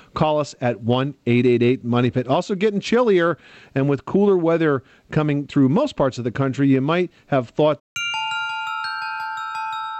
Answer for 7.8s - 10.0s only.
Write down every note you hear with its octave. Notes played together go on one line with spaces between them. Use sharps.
F6 D7 F7
A5
F6
A5
E6
G6
A5
A5
E6
A5
E6